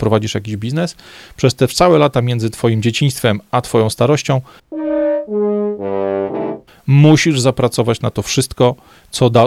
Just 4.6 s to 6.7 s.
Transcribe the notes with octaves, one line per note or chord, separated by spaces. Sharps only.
D#4 D5
G#3
G2
G2 C3 D#3 E3 A3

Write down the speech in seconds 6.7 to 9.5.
musisz zapracować na to wszystko, co